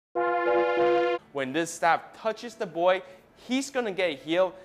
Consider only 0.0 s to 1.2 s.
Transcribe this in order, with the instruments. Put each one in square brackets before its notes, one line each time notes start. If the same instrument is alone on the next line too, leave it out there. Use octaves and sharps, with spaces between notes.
[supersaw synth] F4 [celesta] B4 F5 G#5
[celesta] B4 D5 G#5
F4 B4 F5